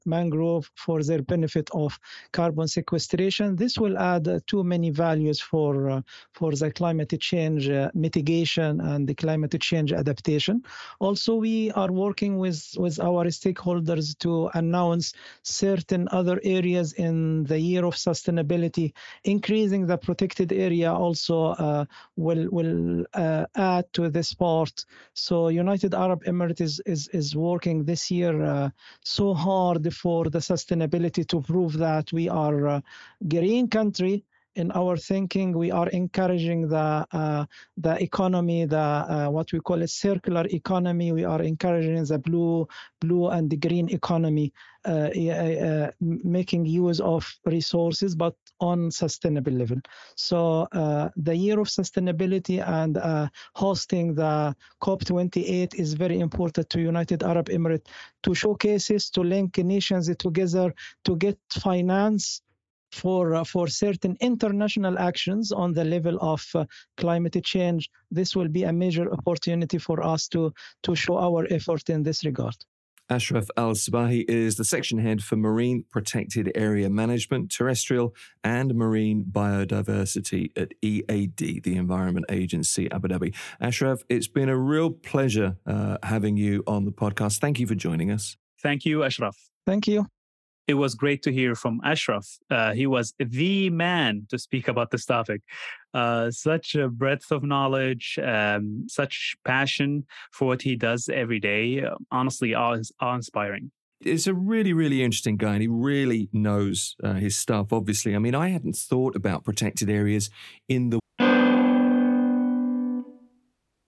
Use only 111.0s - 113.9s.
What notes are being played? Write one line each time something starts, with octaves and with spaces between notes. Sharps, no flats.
B3 D4 C5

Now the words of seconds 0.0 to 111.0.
mangrove for their benefit of carbon sequestration. This will add uh, too many values for uh, for the climate change uh, mitigation and the climate change adaptation. Also, we are working with with our stakeholders to announce certain other areas in the year of sustainability. Increasing the protected area also uh, will will uh, add to this part. So, United Arab Emirates is is, is working this year uh, uh, so hard for the sustainability to prove that we are a green country in our thinking, we are encouraging the uh, the economy, the uh, what we call a circular economy. We are encouraging the blue blue and the green economy, uh, uh making use of resources, but on sustainable level. So uh, the year of sustainability and uh, hosting the COP28 is very important to United Arab Emirates to showcases, to link nations together, to get finance for uh, for certain international actions on the level of uh, climate change this will be a major opportunity for us to to show our effort in this regard Ashraf Al Cibahy is the section head for Marine Protected Area Management, Terrestrial and Marine Biodiversity at EAD, the Environment Agency Abu Dhabi. Ashraf, it's been a real pleasure uh, having you on the podcast. Thank you for joining us. Thank you, Ashraf. Thank you it was great to hear from Ashraf. Uh, he was the man to speak about this topic. Uh, such a breadth of knowledge, um, such passion for what he does every day. honestly, awe, awe inspiring is a really, really interesting guy, and he really knows uh, his stuff. Obviously, I mean, I hadn't thought about protected areas in the